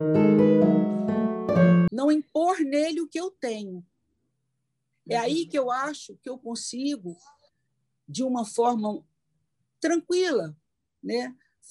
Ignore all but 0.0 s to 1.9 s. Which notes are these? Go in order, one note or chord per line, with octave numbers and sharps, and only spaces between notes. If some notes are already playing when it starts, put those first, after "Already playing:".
Already playing: D#3
G#3 A4
B4
F#3 E5
A3
D5
F3 C#5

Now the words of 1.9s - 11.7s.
Não impor nele o que eu tenho. É aí que eu acho que eu consigo, de uma forma tranquila, né?